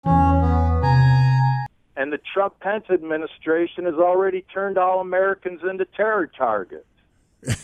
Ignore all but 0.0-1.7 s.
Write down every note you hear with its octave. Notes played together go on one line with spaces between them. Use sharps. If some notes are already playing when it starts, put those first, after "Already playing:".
E2 E3 C#4
B3
C3 G#5 A#5